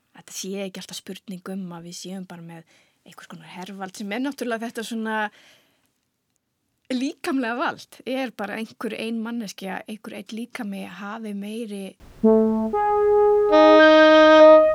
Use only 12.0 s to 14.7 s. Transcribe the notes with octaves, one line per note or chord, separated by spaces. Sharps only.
A3
G#4
D#4
G6
D#5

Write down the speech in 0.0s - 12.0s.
Þetta sé ekki alltaf spurning um að við séum bara með einhvers konar herrvald sem er náttúrulega þetta svona líkamlega vald. Ég er bara einhver ein manneskja, einhver ein líkami hafi meiri